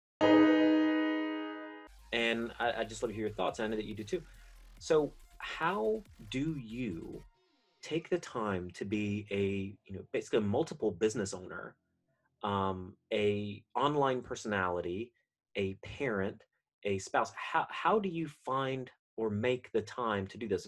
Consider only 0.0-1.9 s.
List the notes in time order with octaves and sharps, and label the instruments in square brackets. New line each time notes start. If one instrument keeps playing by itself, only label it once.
[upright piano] D#4 G#4 B4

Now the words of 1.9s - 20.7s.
and I, I just love to hear your thoughts. I know that you do too. So, how do you take the time to be a you know basically a multiple business owner, um, a online personality, a parent, a spouse? How how do you find or make the time to do this?